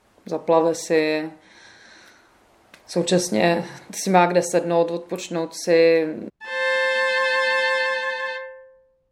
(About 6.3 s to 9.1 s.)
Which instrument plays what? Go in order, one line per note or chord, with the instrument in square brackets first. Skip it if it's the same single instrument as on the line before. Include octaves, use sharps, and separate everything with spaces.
[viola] C5 A5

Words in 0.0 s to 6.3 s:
zaplave si, současně si má kde sednout, odpočnout si.